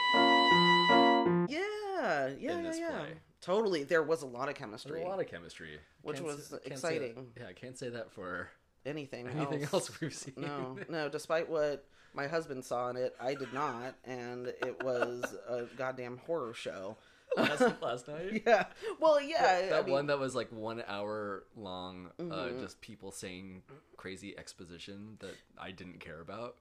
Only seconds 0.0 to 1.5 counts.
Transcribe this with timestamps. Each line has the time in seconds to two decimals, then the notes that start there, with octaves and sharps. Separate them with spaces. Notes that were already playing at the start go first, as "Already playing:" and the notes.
Already playing: B5
0.13 A#3 C#4 F4
0.51 F3
0.89 A#3 C#4 F4
1.26 F3